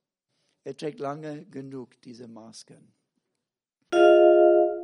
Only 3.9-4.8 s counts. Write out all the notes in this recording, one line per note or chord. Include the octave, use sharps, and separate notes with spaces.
F4 G#4 D#5 F5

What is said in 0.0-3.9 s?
Er trägt lange genug diese Masken.